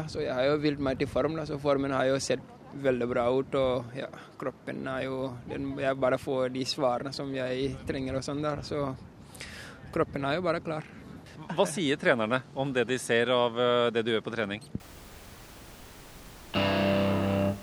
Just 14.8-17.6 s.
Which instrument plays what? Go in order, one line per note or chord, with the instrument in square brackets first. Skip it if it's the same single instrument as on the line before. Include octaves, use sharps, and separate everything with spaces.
[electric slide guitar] G2 E3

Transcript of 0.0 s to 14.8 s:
Da. Så jeg har jo vilt meg til form. Da. Så formen har jeg jo sett veldig bra ut. Og ja, kroppen er jo den, Jeg bare får de svarene som jeg trenger og sånn der. Så kroppen er jo bare klar. Hva sier trenerne om det de ser av eh, det du gjør på trening?